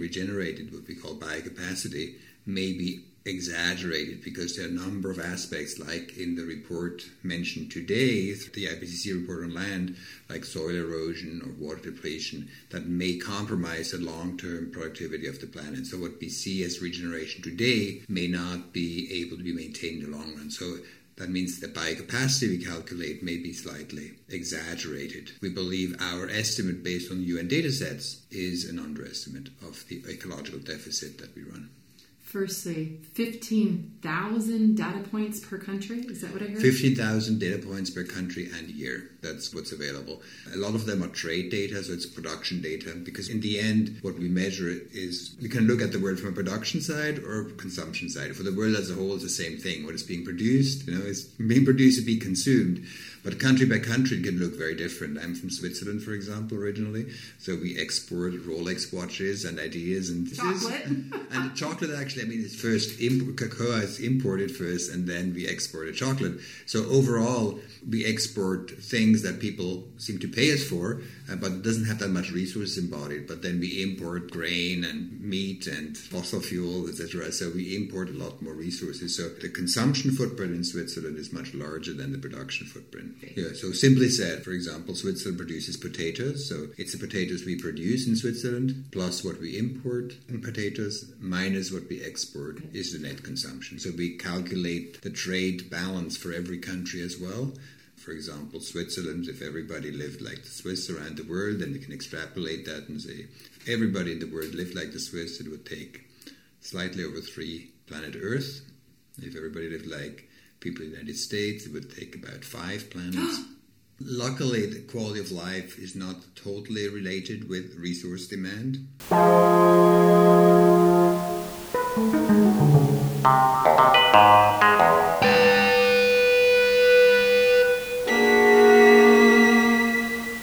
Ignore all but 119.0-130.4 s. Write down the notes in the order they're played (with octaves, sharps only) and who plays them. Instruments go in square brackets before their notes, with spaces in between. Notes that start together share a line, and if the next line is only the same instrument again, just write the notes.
[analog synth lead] F3 [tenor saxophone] G#3
[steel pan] B4
A3
D#4
G#3
F#4
D3
C#3
[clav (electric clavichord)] C3
D#2
C3
B4
G#2
G#3
E2
[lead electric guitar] B4 G5
[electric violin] A#3 B6 [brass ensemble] D4 F#4 G#4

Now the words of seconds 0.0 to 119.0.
regenerated, what we call biocapacity, may be exaggerated because there are a number of aspects, like in the report mentioned today, the IPCC report on land, like soil erosion or water depletion, that may compromise the long term productivity of the planet. So, what we see as regeneration today may not be able to be maintained in the long run. So, that means the biocapacity we calculate may be slightly exaggerated. We believe our estimate based on UN data sets is an underestimate of the ecological deficit that we run firstly, 15,000 data points per country. Is that what I heard? 15,000 data points per country and year. That's what's available. A lot of them are trade data, so it's production data, because in the end, what we measure is we can look at the world from a production side or consumption side. For the world as a whole, it's the same thing. What is being produced, you know, is being produced to be consumed. But country by country, it can look very different. I'm from Switzerland, for example, originally. So we export Rolex watches and ideas and chocolate. and chocolate, actually, mean, it's first imp- cocoa is imported first, and then we exported chocolate. So overall, we export things that people seem to pay us for, uh, but it doesn't have that much resources embodied. But then we import grain and meat and fossil fuel, etc. So we import a lot more resources. So the consumption footprint in Switzerland is much larger than the production footprint. Yeah. So simply said, for example, Switzerland produces potatoes. So it's the potatoes we produce in Switzerland plus what we import in potatoes minus what we export is the net consumption. So we calculate the trade balance for every country as well for example, Switzerland, if everybody lived like the Swiss around the world, then we can extrapolate that and say if everybody in the world lived like the Swiss, it would take slightly over three planet Earth. If everybody lived like people in the United States, it would take about five planets. Luckily, the quality of life is not totally related with resource demand.